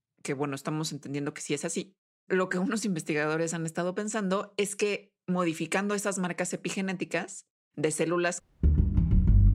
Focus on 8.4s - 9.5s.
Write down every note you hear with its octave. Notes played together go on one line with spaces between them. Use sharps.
D2
G1
E3
D1
G1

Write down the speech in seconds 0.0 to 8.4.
que bueno, estamos entendiendo que sí es así, lo que unos investigadores han estado pensando es que modificando esas marcas epigenéticas de células